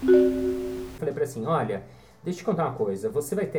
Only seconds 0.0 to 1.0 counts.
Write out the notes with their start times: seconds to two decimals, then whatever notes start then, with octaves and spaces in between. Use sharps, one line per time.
0.02 C4
0.08 F#4
0.14 D5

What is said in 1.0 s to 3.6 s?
falei para assim, olha, deixa eu te contar uma coisa. Você vai ter